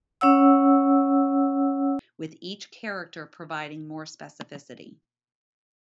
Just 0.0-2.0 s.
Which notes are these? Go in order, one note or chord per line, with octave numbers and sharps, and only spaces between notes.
C#4 C#5 F#5 E6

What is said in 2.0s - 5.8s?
with each character providing more specificity